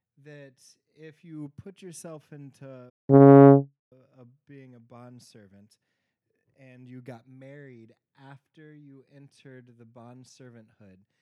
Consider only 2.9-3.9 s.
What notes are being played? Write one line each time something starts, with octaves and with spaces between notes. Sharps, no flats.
C#3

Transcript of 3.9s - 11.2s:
a, being a bond servant and you got married after you entered the bond servanthood,